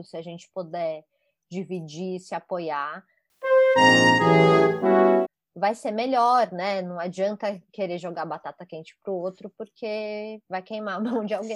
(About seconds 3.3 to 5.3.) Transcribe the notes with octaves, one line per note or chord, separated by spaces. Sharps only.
C5
A#1 G#2 C4 A#5
A1 E3 F#3 A3 G4 G#4
G3 B3 C#4 E4 F#4